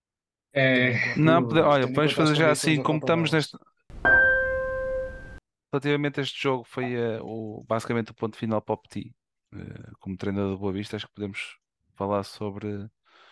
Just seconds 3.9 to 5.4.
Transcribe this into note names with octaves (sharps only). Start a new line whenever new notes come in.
C5 G6
C5
C5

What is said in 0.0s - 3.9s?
É, Não, pode- olha, tendo em vamos conta as fazer já condições assim, da como Copa estamos neste.